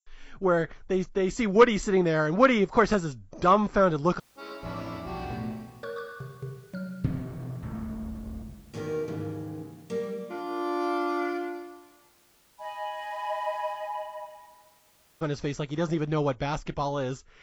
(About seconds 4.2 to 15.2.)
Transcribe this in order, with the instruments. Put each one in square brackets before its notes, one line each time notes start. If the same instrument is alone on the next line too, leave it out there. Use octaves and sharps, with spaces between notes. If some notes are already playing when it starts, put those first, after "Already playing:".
[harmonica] G#3 C#4 E4
[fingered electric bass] A1 F2 [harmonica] C#4 D4 E4
[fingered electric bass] B1 F2 [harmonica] D4 F#4 G4
[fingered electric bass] A1 B2 A3
[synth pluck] A#4 C#5 C#6 F#6
C#6 D6 F#6
C3
C3
F#3 F6
[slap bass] B2 E3 F3 B3
D1 G1 C#2 A2
[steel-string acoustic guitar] E2 B2 D#3 F#4 G4 A#4
D#2 G#2 C#3 E3
G3 A#3
[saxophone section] D4 F4
[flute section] D#5 G#5 B5